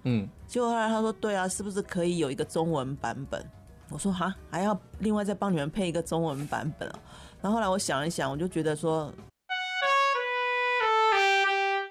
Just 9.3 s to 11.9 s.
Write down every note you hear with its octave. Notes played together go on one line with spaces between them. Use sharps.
F#5
C#5
B4
A4
G4
G4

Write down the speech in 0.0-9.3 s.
嗯，结果后来他说对啊，是不是可以有一个中文版本？我说哈，还要另外再帮你们配一个中文版本。然后后来我想一想，我就觉得说。